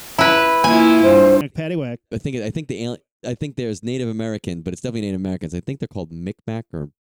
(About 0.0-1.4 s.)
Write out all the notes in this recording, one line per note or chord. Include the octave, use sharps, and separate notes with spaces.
E4 B4
A#3 E4 F4 G#5
G2 C5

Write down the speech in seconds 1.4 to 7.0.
paddywhack. I think I think the I think there's Native American, but it's definitely Native Americans. I think they're called Micmac, or